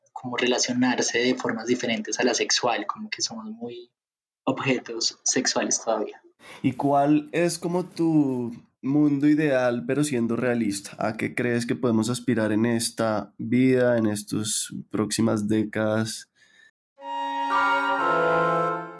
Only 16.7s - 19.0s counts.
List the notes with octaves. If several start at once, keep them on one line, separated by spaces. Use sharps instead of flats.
C#4 A#5
G4 G5 B5 C#6 D6 F6
E3 F4 A4 C5 F6